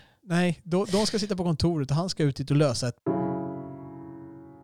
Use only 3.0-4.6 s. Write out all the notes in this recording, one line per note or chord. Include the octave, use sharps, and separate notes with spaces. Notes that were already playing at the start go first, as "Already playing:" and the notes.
C#3 F#3 E4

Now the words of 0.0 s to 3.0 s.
Nej, de, de ska sitta på kontoret och han ska ut dit och lösa ett